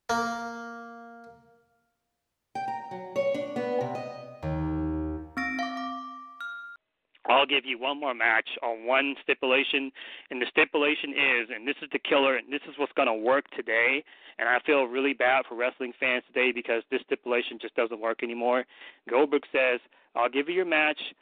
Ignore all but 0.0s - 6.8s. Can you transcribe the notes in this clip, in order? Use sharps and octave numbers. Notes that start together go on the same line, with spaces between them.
A#3
G5
A#5
F#3
C#5
D4
B3
C3
D#5
D#2
C4 E6 A#6 D7
F5 D6
D6
F6